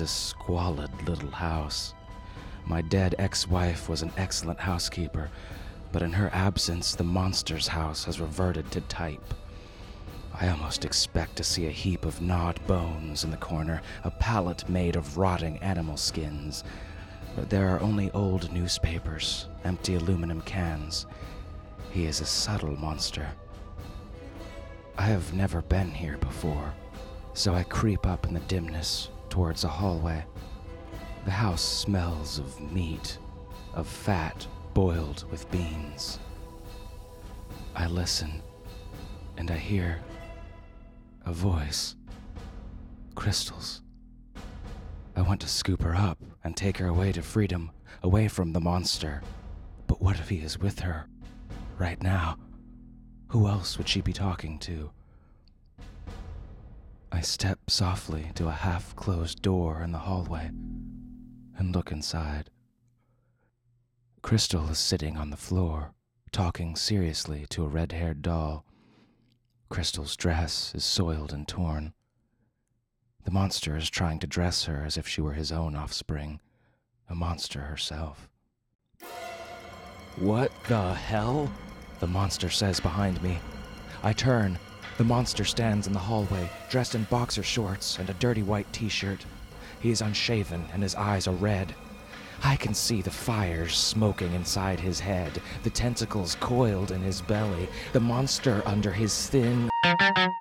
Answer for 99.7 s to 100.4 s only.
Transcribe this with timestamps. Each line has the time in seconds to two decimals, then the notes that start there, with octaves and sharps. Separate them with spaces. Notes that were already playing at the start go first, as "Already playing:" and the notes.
Already playing: A#5
99.85 F3
100.01 G3
100.17 F#3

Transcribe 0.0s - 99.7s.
a squalid little house. My dead ex wife was an excellent housekeeper, but in her absence, the monster's house has reverted to type. I almost expect to see a heap of gnawed bones in the corner, a pallet made of rotting animal skins. But there are only old newspapers, empty aluminum cans. He is a subtle monster. I have never been here before, so I creep up in the dimness towards a hallway. The house smells of meat, of fat boiled with beans. I listen, and I hear a voice. Crystals. I want to scoop her up and take her away to freedom, away from the monster. But what if he is with her? Right now? Who else would she be talking to? I step softly to a half closed door in the hallway and look inside. Crystal is sitting on the floor, talking seriously to a red haired doll. Crystal's dress is soiled and torn. The monster is trying to dress her as if she were his own offspring, a monster herself. What the hell? The monster says behind me. I turn. The monster stands in the hallway, dressed in boxer shorts and a dirty white t shirt. He is unshaven and his eyes are red. I can see the fires smoking inside his head, the tentacles coiled in his belly, the monster under his thin